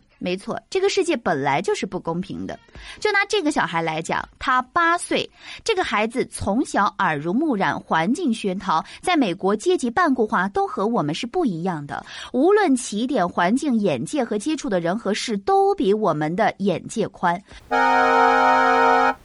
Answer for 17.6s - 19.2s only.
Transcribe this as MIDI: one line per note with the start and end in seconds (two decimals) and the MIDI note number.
17.72 19.10 60
17.72 19.10 70
17.72 19.10 75
17.72 19.10 78
17.72 19.10 80